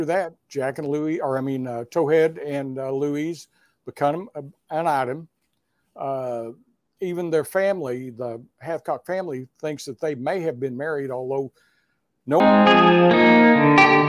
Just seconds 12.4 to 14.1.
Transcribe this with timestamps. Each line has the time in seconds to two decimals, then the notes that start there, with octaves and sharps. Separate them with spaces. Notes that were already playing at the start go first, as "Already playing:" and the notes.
Already playing: G#3 C4 D#4
12.66 F3 G#4
13.11 A#3 D#4
13.55 D3
13.78 G4